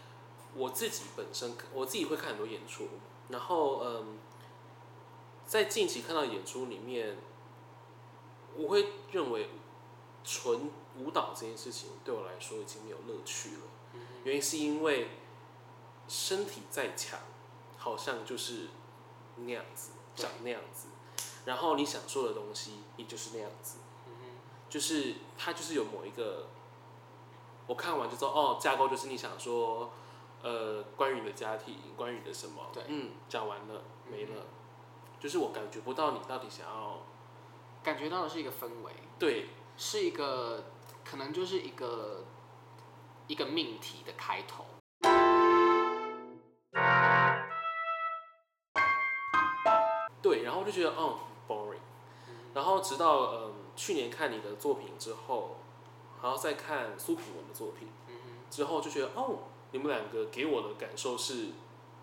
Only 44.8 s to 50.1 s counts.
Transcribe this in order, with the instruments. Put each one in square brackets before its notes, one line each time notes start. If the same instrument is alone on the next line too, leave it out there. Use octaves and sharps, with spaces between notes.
[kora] B2 E4 G4 [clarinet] F4 [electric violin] A4 [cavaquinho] G5 B5
[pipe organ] C3 F3 A#4 B4 C#5 A#5
E5
[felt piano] C#6 G6 C7
C6 D#6 G6
E5 A5 E6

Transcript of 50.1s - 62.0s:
对，然后就觉得嗯 boring，然后直到嗯去年看你的作品之后，然后再看苏品文的作品，之后就觉得哦，你们两个给我的感受是